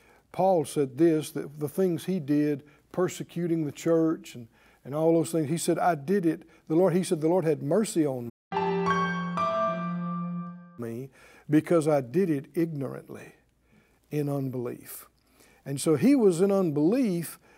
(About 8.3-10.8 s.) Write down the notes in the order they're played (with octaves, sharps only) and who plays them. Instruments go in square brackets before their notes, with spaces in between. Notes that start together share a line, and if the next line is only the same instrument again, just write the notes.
[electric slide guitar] F3 A#5 [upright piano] G4 A5
[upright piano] C#6 G6
[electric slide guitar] A2 E5 [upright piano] D6
[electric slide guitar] F3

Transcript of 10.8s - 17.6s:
me because I did it ignorantly in unbelief. And so he was in unbelief,